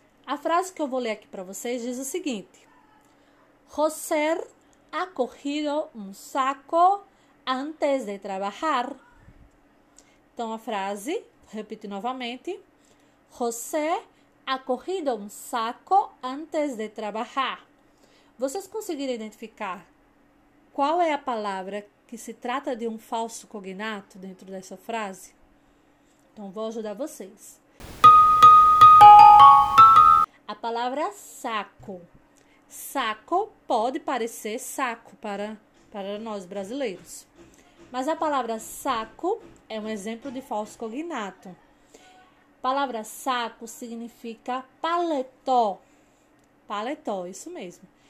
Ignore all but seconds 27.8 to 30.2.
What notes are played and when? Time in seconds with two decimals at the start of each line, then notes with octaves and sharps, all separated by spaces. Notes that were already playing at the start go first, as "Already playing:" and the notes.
28.04 D#6
28.43 D#6
28.81 D#6
29.01 G#5
29.19 A5
29.40 C#6
29.78 E6
29.96 D#6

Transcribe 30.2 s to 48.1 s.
A palavra saco. Saco pode parecer saco para, para nós brasileiros. Mas a palavra saco é um exemplo de falso cognato. Palavra saco significa paletó paletó, isso mesmo.